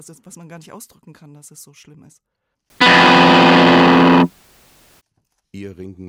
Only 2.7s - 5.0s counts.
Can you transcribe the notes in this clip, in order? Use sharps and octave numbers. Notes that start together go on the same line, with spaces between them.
F2 B3